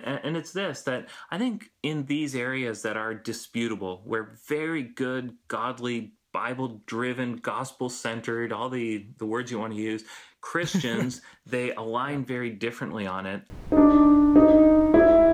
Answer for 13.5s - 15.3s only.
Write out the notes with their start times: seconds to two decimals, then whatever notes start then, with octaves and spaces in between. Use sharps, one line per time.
13.72 D#4
13.77 D4
14.36 D#4
14.94 E4